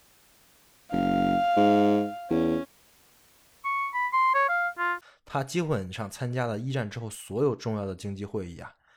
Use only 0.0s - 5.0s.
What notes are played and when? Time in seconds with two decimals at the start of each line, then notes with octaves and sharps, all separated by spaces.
0.92 F#1 F5
1.57 G#2
2.30 E2 C#4
3.65 C#6
3.94 B5
4.13 C6
4.35 C#5
4.49 F5
4.78 F4